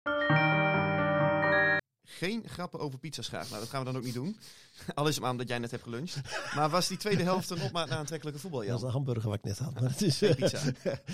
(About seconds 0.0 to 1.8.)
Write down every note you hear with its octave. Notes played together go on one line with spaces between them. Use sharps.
D4 F6
A#6
D#3
D7
G3
G2
D4
D#3
G3 A#6
G#6
A#6